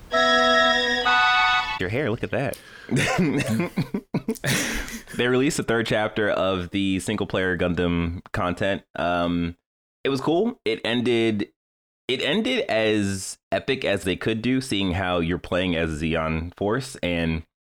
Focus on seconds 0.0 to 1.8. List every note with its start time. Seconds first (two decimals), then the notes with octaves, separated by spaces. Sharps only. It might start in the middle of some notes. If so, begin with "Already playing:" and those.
0.13 B3 E5 G#6 A#6
1.06 F#5 A5 B5 C#6 D#6